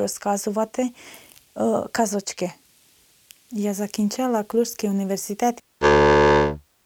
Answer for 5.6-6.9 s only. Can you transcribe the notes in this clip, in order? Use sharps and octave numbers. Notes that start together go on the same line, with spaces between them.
D2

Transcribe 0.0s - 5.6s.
розказувати е, казочки. Я закінчила Клюшський університет